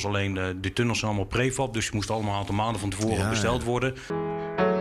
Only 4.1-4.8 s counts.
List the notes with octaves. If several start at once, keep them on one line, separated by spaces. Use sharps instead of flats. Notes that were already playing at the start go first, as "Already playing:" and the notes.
Already playing: E3 G#3
F#3 A3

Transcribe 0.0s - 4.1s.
Alleen de, de tunnels zijn allemaal prefab, dus die moesten allemaal een aantal maanden van tevoren Ja, besteld ja. worden.